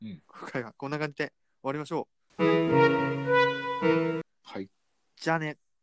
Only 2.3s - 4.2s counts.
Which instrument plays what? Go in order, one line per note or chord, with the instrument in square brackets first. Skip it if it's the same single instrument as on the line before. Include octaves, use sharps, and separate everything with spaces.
[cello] E3 [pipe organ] G#4
[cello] C#3 [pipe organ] A#4
[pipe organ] B4
[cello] E3 [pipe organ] A#4